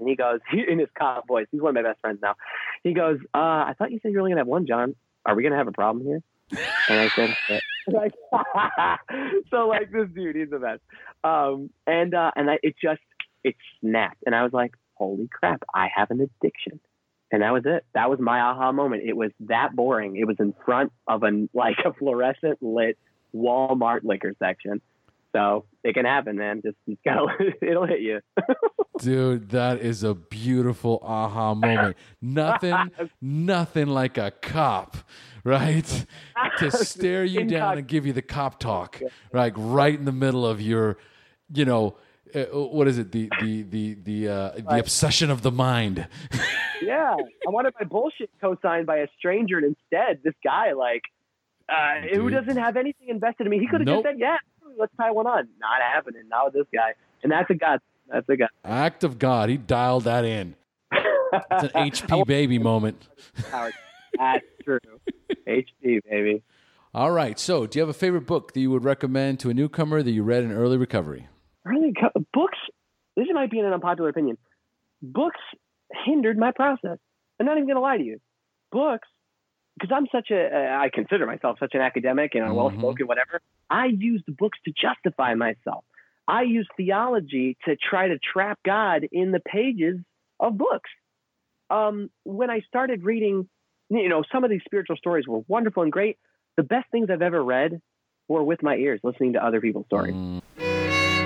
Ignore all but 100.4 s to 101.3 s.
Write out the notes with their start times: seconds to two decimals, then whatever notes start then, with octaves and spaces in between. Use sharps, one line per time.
100.61 F#2 D#3 F#3 B4
100.89 C#5